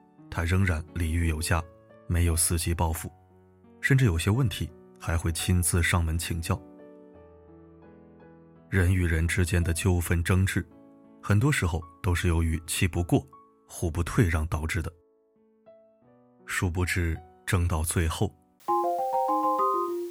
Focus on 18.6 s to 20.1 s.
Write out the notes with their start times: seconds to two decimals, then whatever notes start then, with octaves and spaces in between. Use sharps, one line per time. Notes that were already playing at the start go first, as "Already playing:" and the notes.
18.68 F4 G#5 C6
18.83 C5 F5
18.98 C5 G5
19.13 C5 G5 A#5
19.28 D#4 G#5 C6
19.43 C5 G#5 C6
19.59 G4 C6 D#6
19.74 F4
19.88 F4